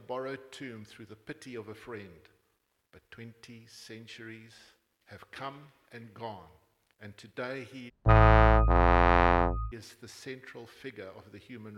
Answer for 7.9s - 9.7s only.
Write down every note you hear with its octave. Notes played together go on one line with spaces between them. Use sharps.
A1 A2 D#6
F2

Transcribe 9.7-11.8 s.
is the central figure of the human